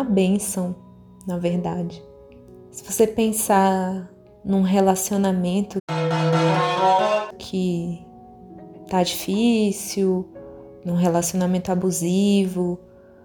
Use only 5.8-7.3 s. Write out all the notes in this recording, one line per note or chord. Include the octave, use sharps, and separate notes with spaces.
D#3
D#3
D#3
F#3
F3
F#3
G#3